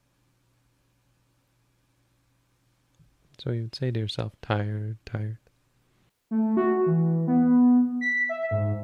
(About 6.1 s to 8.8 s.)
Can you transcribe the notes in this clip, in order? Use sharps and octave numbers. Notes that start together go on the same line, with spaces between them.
A3
F#4
E3
B3
B6
E5
G#2